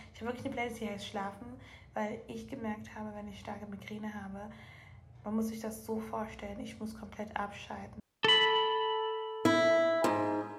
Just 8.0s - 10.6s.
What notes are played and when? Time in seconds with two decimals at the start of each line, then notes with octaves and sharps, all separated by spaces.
8.24 A4 B5
9.45 E4
10.04 G#2